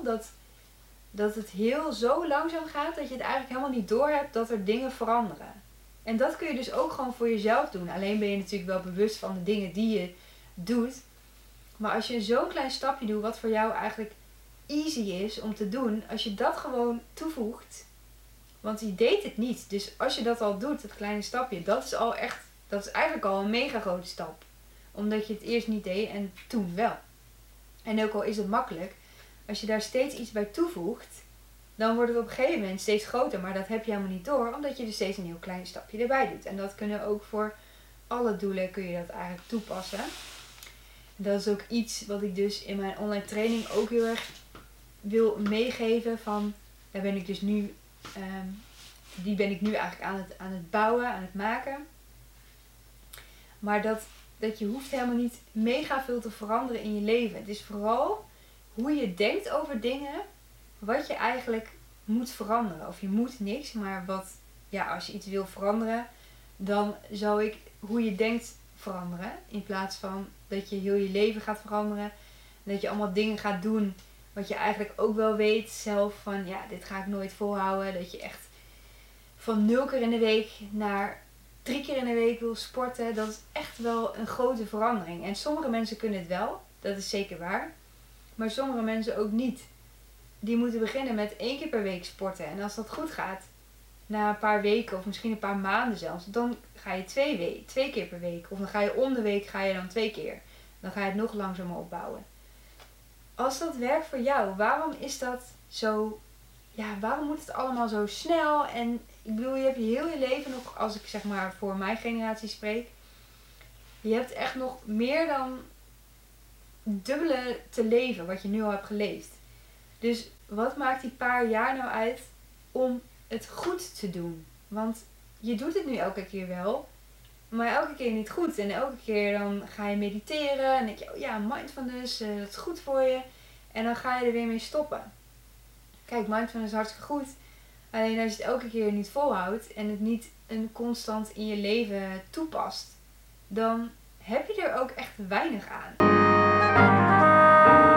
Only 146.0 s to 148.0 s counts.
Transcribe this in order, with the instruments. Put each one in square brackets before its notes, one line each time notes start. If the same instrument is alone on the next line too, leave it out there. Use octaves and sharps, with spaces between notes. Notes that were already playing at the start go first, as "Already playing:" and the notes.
Already playing: [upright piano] G1 G2 F3 G#3 [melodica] D#5
[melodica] G#5
G5
[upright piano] G#1 G#2 D#3 G3 [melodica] F5
[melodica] G4
F4
G4
D#4
[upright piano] F1 D#2 D3